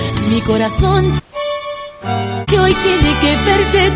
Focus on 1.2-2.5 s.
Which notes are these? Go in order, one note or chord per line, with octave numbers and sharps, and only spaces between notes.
D5 C#6
G#2 G3 A#3 F5 F#5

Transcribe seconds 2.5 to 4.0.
que hoy tiene que verte